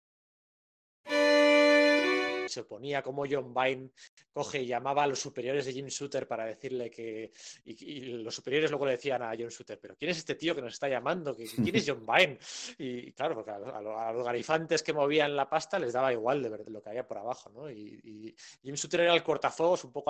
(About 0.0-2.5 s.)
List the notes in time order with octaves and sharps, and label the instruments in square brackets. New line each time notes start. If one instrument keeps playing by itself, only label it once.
[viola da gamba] D4 [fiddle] B4 D5
[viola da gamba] F#4